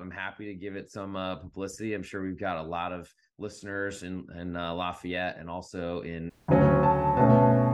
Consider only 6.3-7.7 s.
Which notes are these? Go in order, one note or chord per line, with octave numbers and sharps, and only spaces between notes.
D2 C#3 F#3 C#4
A5
B2 A3 C#4 A5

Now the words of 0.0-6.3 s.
I'm happy to give it some uh, publicity. I'm sure we've got a lot of listeners in, in uh, Lafayette and also in